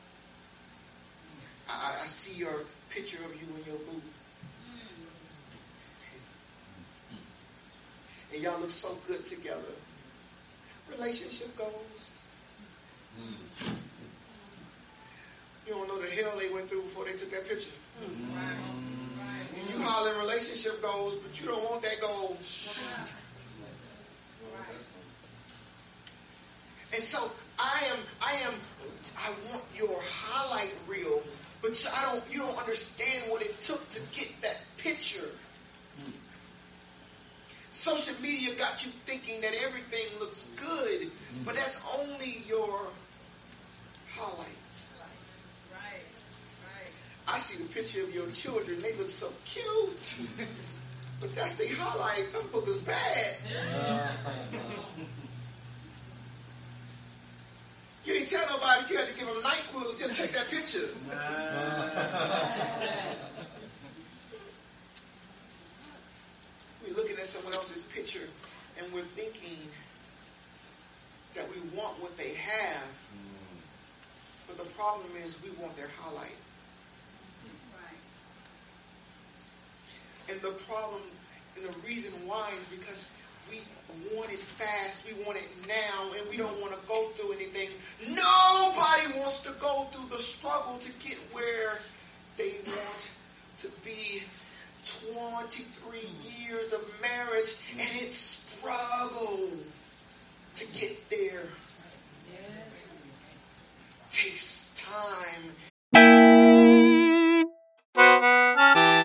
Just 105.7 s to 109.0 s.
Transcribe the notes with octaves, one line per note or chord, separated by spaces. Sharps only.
A#3 E4 E5 G5 G#5
B3 F#4 C5
B3
C#4 A5 F6
E3 G4 A5